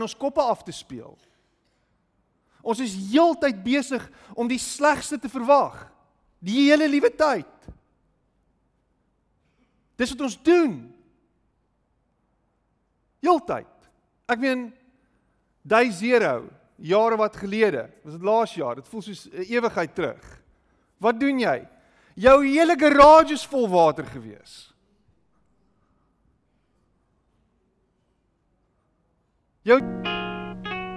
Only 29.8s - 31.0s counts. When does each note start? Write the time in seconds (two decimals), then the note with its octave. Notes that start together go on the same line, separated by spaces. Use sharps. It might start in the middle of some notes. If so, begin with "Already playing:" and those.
Already playing: A#2 F#3 A#3 D#4
30.05 F4 G#4
30.65 G#4
30.71 F#4